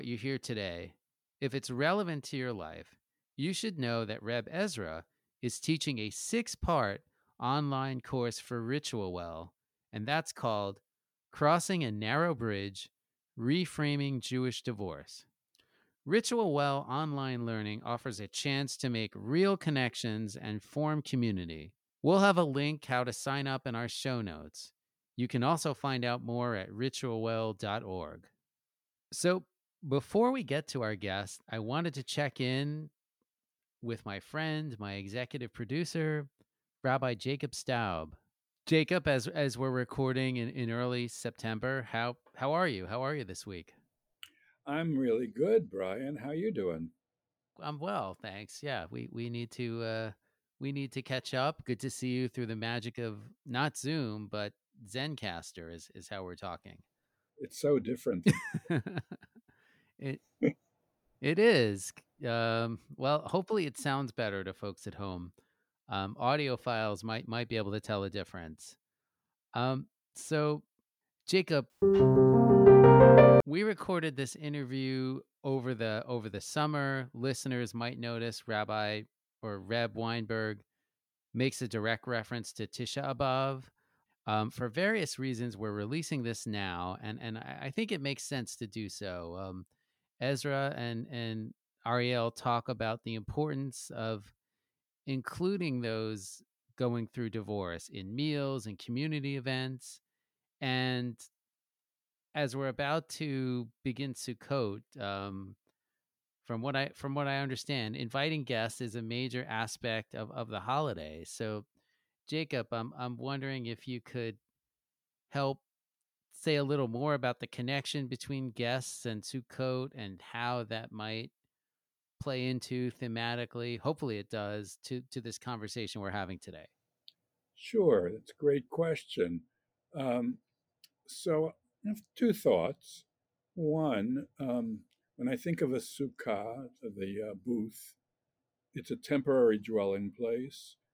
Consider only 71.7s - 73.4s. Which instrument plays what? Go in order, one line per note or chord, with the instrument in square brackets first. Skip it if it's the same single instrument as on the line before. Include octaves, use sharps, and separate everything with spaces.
[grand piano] G3
C3
C3
A#3
G3
C3 G4
C3 A#4
A#3 C5
G3 D5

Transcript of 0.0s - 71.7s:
you hear today, if it's relevant to your life, you should know that Reb Ezra is teaching a six part online course for Ritual Well, and that's called Crossing a Narrow Bridge Reframing Jewish Divorce. Ritual Well online learning offers a chance to make real connections and form community. We'll have a link how to sign up in our show notes. You can also find out more at ritualwell.org. So, before we get to our guest, I wanted to check in with my friend, my executive producer, Rabbi Jacob Staub. Jacob, as as we're recording in, in early September, how how are you? How are you this week? I'm really good, Brian. How are you doing? I'm well, thanks. Yeah, we we need to uh we need to catch up. Good to see you through the magic of not Zoom, but Zencastr is is how we're talking. It's so different. It it is. Um, well, hopefully it sounds better to folks at home. Um, audio files might might be able to tell a difference. Um, so, Jacob,